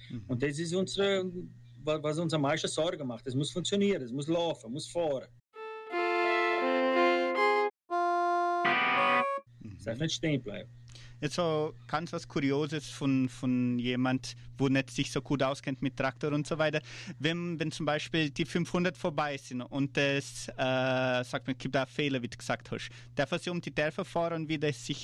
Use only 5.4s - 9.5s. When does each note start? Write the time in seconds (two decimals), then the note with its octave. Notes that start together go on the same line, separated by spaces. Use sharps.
5.55 A4
5.92 F4 A4
6.23 E5
6.61 C4
6.93 F4
7.36 G#4 C6
7.91 F4
8.65 B3 G4
8.96 C#5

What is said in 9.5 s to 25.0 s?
Mhm. Es darf nicht stehen bleiben. Jetzt so ganz was Kurioses von, von jemand, wo nicht sich so gut auskennt mit Traktor und so weiter. Wenn, wenn zum Beispiel die 500 vorbei sind und es, äh, sagt man, gibt da Fehler, wie du gesagt hast, darf er sich um die Dörfer fahren und wieder sich